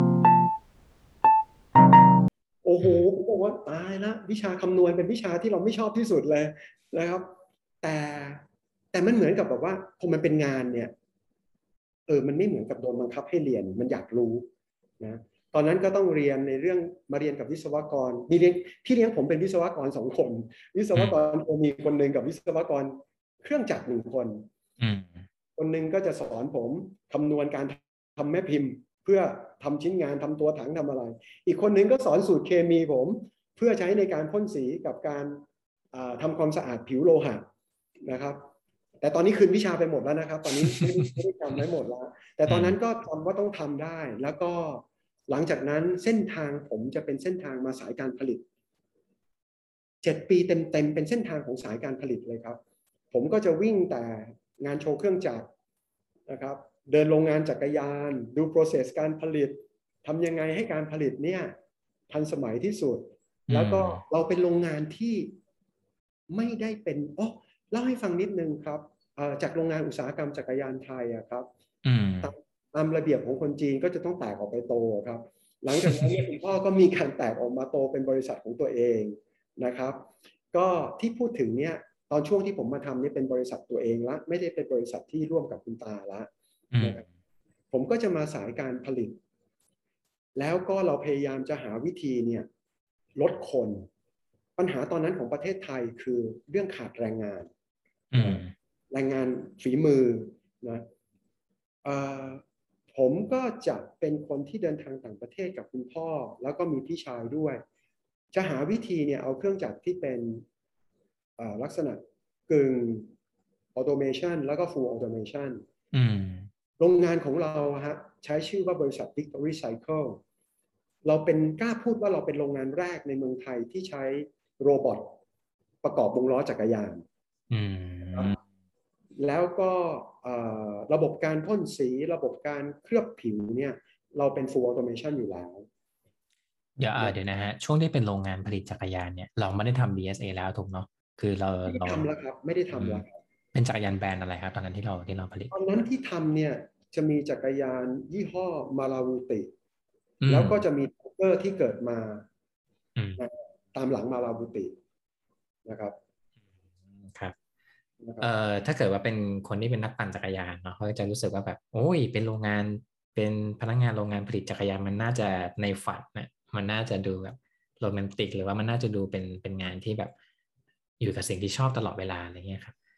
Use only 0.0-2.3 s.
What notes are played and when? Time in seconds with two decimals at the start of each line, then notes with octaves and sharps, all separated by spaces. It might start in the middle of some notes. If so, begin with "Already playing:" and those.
Already playing: C3 F3 A#3
0.25 A5
1.24 A5
1.75 C3 D#3 F#3 A#5
1.93 A#5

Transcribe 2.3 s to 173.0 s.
โอ้โหผมบอกว่าตายละวิชาคำนวณเป็นวิชาที่เราไม่ชอบที่สุดเลยนะครับแต่แต่มันเหมือนกับแบบว่าพอมันเป็นงานเนี่ยเออ มันไม่เหมือนกับโดนบังคับให้เรียน มันอยากรู้นะตอนนั้นก็ต้องเรียนในเรื่องมาเรียนกับวิศวกรมีเรียนพี่เลี้ยงผมเป็นวิศวกรสองคนวิศวกรมีคนหนึ่งกับวิศวกรเครื่องจักรหนึ่งคนคนหนึ่งก็จะสอนผมคำนวณการทำแม่พิมพ์เพื่อทำชิ้นงานทำตัวถังทำอะไรอีกคนหนึ่งก็สอนสูตรเคมีผมเพื่อใช้ในการพ่นสีกับการทำความสะอาดผิวโลหะนะครับแต่ตอนนี้คืนวิชาไปหมดแล้วนะครับ ตอนนี้ไม่ได้จำไม่หมดแล้วแต่ตอนนั้นก็ทำว่าต้องทำได้แล้วก็หลังจากนั้นเส้นทางผมจะเป็นเส้นทางมาสายการผลิตเจ็ดปีเต็มๆเป็นเส้นทางของสายการผลิตเลยครับผมก็จะวิ่งแต่งานโชว์เครื่องจักรนะครับ เดินโรงงานจักรยาน ดู process การผลิต ทำยังไงให้การผลิตเนี่ยทันสมัยที่สุดแล้วก็เราเป็นโรงงานที่ไม่ได้เป็นอ๋อเล่าให้ฟังนิดนึงครับจากโรงงานอุตสาหกรรมจักรยานไทยอะครับตามระเบียบของคนจีนก็จะต้องแตกออกไปโตครับหลังจากนั้นคุณพ่อก็มีการแตกออกมาโตเป็นบริษัทของตัวเองนะครับก็ที่พูดถึงเนี่ยตอนช่วงที่ผมมาทำนี่เป็นบริษัทตัวเองละไม่ได้เป็นบริษัทที่ร่วมกับคุณตาละผมก็จะมาสายการผลิตแล้วก็เราพยายามจะหาวิธีเนี่ยลดคนปัญหาตอนนั้นของประเทศไทยคือเรื่องขาดแรงงานแรงงานฝีมือนะผมก็จะเป็นคนที่เดินทางต่างประเทศกับคุณพ่อแล้วก็มีพี่ชายด้วยจะหาวิธีเนี่ยเอาเครื่องจักรที่เป็นลักษณะกึ่ง ออโตเมชันแล้วก็ full automation โรงงานของเรา ฮะใช้ชื่อว่าบริษัท Victory Cycle เราเป็นกล้าพูดว่าเราเป็นโรงงานแรกในเมืองไทยที่ใช้โรบอทประกอบวงล้อจักรยานแล้วก็ระบบการพ่นสี ระบบการเคลือบผิวเนี่ย เราเป็น full automation อยู่แล้ว เดี๋ยวเดี๋ยวนะฮะ ช่วงที่เป็นโรงงานผลิตจักรยานเนี่ย เราไม่ได้ทำ BSA แล้วถูกเนาะ คือเราไม่ได้ทำแล้วครับ ไม่ได้ทำแล้วเป็นจักรยานแบรนด์อะไรครับ ตอนนั้นที่เราที่เราผลิต ตอนนั้นที่ทำเนี่ยจะมีจักรยานยี่ห้อมาลาวูติ แล้วก็จะมี Tiger ที่เกิดมา ตามหลังมาลาวูตินะครับครับเอ่อถ้าเกิดว่าเป็นคนที่เป็นนักปั่นจักรยานเนาะเขาจะรู้สึกว่าแบบ โอ้ย เป็นโรงงานเป็นพนักงานโรงงานผลิตจักรยานมันน่าจะในฝันเนี่ยมันน่าจะดูแบบโรแมนติก หรือว่ามันน่าจะดูเป็นเป็นงานที่แบบอยู่กับสิ่งที่ชอบตลอดเวลาอะไรเงี้ยครับ